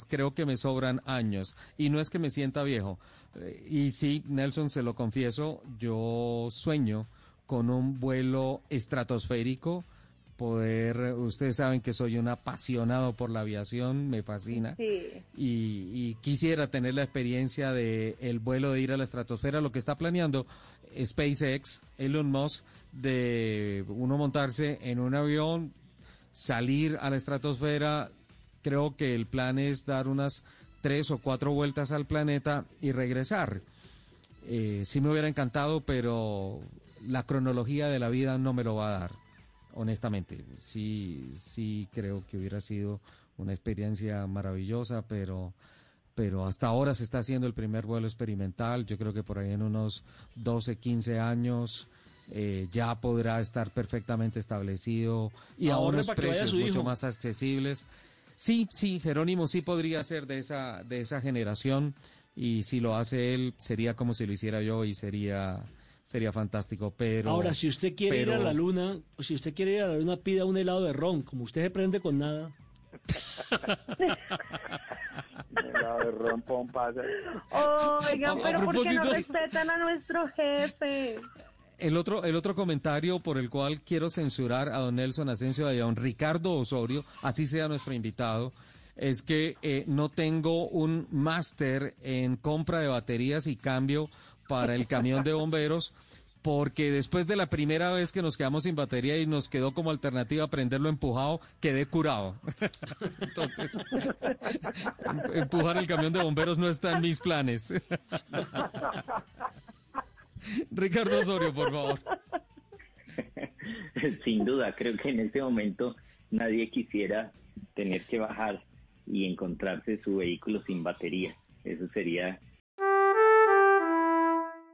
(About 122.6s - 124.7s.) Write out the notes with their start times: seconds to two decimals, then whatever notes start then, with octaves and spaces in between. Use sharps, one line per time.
122.80 G4
123.14 A4
123.47 G4
123.80 E4